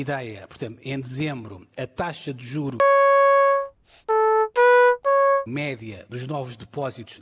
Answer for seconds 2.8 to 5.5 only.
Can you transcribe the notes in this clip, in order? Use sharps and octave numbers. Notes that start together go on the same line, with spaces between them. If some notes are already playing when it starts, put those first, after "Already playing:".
Already playing: C#5
A4
B4
C#5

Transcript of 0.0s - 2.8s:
ideia, portanto, em dezembro, a taxa de juro